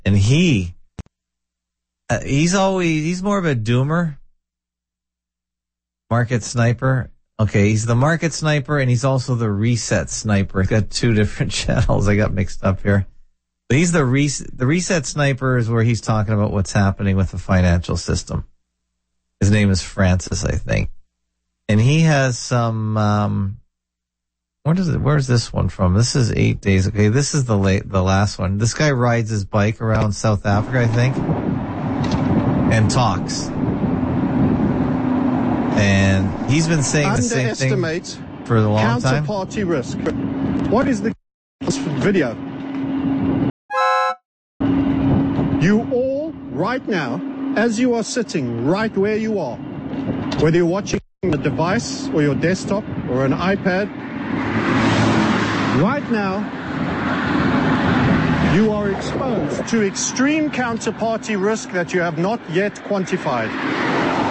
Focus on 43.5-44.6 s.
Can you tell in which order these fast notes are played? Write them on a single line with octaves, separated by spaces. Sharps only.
G#5 C5 E6 F#5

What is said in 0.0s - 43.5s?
And he, uh, he's always, he's more of a doomer. Market Sniper. Okay, he's the Market Sniper and he's also the Reset Sniper. He's got two different channels. I got mixed up here. He's the reset, the reset sniper is where he's talking about what's happening with the financial system. His name is Francis, I think. And he has some, um, what is it? Where's this one from? This is eight days. Okay. This is the late, the last one. This guy rides his bike around South Africa, I think, and talks. And he's been saying the same thing for a long time. Counterparty risk. What is the video?